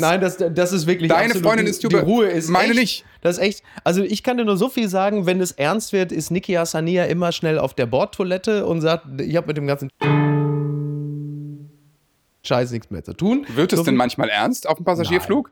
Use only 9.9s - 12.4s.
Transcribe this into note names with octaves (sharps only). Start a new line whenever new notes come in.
D3 G#4 A4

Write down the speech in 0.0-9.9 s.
Nein, das, das ist wirklich Deine Freundin ist über, die Ruhe ist meine echt, nicht. Das ist echt, also ich kann dir nur so viel sagen, wenn es ernst wird, ist Niki Hassania immer schnell auf der Bordtoilette und sagt, ich habe mit dem ganzen